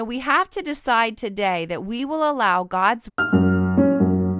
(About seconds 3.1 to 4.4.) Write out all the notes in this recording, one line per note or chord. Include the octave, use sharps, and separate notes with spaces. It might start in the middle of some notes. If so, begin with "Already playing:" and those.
F6
F#2
C#4
F#2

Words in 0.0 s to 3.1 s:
we have to decide today that we will allow God's